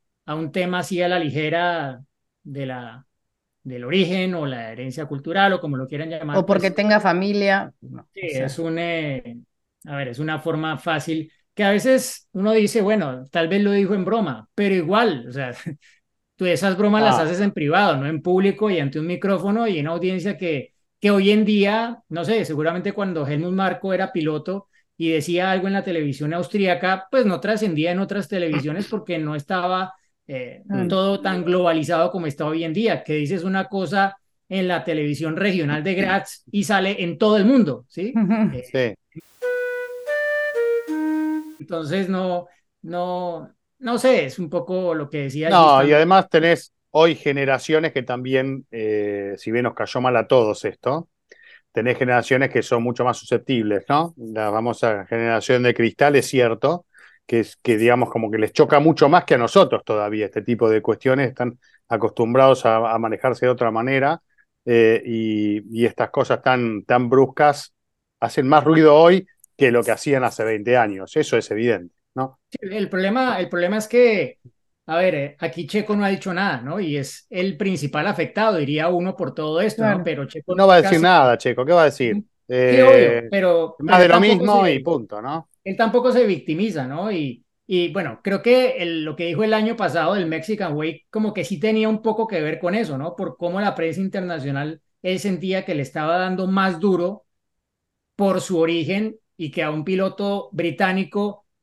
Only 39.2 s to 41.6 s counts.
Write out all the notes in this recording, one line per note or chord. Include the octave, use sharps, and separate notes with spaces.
B4
D5
A#4
D#4